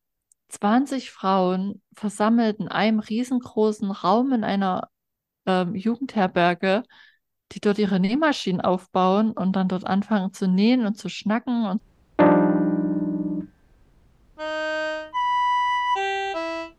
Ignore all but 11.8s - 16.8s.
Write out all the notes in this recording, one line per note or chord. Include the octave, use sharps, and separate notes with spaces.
F3 G3 D4 D#4
D#4
B5
G4
E4